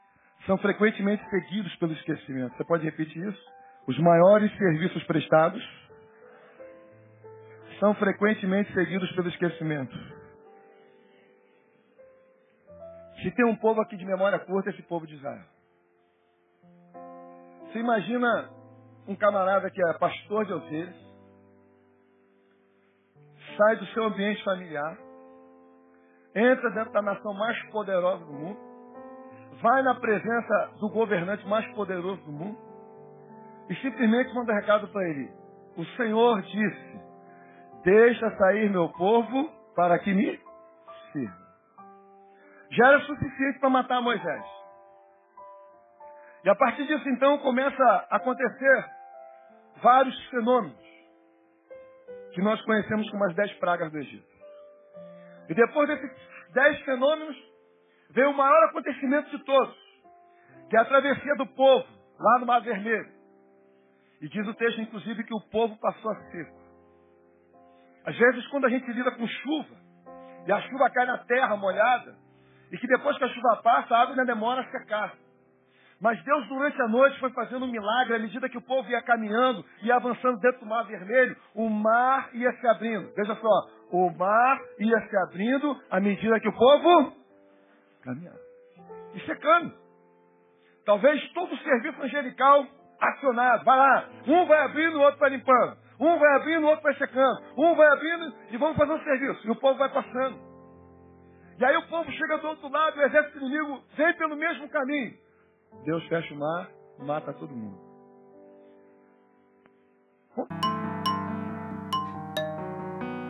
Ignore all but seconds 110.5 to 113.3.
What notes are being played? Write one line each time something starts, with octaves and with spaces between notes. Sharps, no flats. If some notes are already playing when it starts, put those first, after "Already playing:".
Already playing: G2 E3
A3 C6
G2
G2 C6
A3
G2
G2
D#3 C6
D#3
D#3 D#5
F#3
F#3
B3